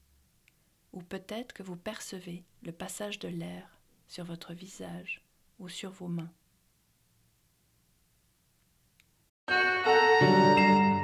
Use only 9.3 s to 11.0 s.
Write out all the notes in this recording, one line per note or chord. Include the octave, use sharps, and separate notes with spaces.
F#4 G6
A4 F#5 A#5
D3 F#3 G3
G2 C7 E7